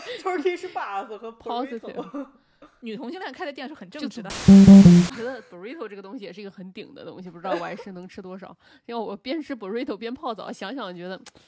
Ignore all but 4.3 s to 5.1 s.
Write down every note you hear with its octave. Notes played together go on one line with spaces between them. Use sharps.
G3
G3
F3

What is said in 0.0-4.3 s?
Turkish bath 和 burrito。女同性恋开的店是很正直的。